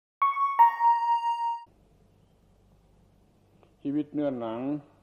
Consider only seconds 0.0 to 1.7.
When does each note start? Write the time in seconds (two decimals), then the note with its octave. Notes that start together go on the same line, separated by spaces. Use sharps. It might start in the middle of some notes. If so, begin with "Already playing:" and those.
0.22 C#6
0.59 A#5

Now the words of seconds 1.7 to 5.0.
ชีวิตเนื้อหนัง